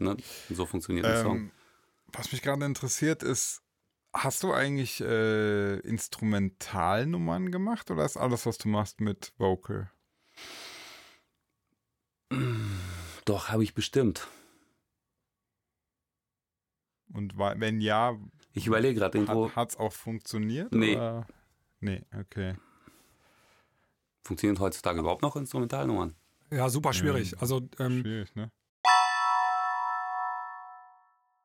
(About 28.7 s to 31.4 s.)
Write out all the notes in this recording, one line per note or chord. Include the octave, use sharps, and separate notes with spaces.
F#5 A#5 B5 C#6 E6 A6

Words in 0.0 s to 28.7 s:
Ne? Und so funktioniert der Song. Ähm, was mich gerade interessiert ist, hast du eigentlich äh, Instrumentalnummern gemacht oder ist alles, was du machst, mit Vocal? Doch, habe ich bestimmt. Und wenn ja, Ich überlege gerade irgendwo. hat es auch funktioniert? Nee. Oder? Nee, okay. Funktionieren heutzutage überhaupt noch Instrumentalnummern? Ja, super schwierig. Also ähm, Schwierig, ne?